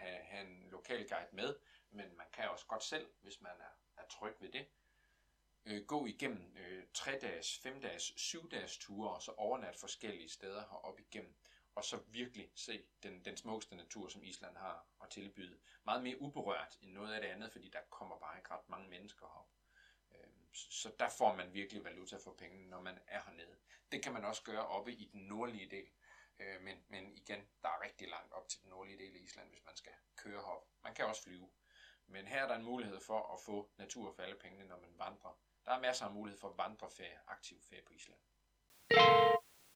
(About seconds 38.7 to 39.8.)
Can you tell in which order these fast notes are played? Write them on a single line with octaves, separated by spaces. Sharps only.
A#4 A4 F5 C6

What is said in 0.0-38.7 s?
have, have en lokal guide med, men man kan også godt selv, hvis man er, er tryg ved det, øh, gå igennem øh, 3-dages, 5-dages, 7-dages ture, og så overnatte forskellige steder heroppe igennem, og så virkelig se den, den smukkeste natur, som Island har at tilbyde. Meget mere uberørt end noget af det andet, fordi der kommer bare ikke ret mange mennesker herop. Øhm, så der får man virkelig valuta for pengene, når man er hernede. Det kan man også gøre oppe i den nordlige del. Øh, men, men igen, der er rigtig langt op til den nordlige del af Island, hvis man skal køre herop. Man kan også flyve. Men her er der en mulighed for at få natur for alle pengene, når man vandrer. Der er masser af mulighed for vandreferie, aktiv ferie på Island.